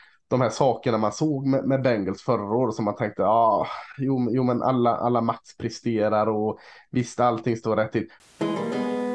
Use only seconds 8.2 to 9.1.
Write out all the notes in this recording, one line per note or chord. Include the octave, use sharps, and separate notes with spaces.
E3 G#3
G3 A#3
G#3 B3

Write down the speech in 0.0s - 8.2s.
de här sakerna man såg med, med Bengals förra året som man tänkte, ja, ah, jo, jo, men alla, alla max presterar och visst allting står rätt till.